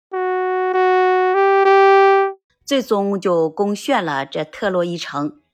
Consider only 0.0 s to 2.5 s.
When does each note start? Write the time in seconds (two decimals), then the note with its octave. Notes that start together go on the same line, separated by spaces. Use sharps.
0.13 F#4
0.74 F#4
1.34 G4
1.65 G4